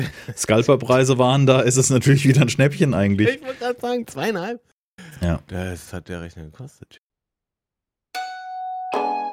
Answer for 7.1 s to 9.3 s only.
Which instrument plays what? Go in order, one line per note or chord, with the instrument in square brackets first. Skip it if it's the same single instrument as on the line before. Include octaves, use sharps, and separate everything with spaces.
[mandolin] F#5
[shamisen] G#3 B3 D4 [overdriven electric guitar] G#5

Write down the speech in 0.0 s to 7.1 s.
Scalperpreise waren, da ist es natürlich wieder ein Schnäppchen eigentlich. Ich wollte gerade sagen, zweieinhalb. Ja. Das hat der Rechner gekostet.